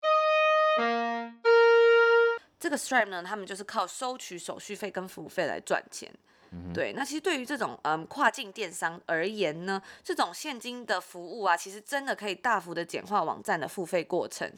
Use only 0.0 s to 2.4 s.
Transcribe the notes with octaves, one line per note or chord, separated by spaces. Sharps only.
D#5
A#3
A#4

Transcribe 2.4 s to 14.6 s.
这个 Stripe 呢，他们就是靠收取手续费跟服务费来赚钱。对，那其实对于这种嗯跨境电商而言呢，这种现金的服务啊，其实真的可以大幅的简化网站的付费过程。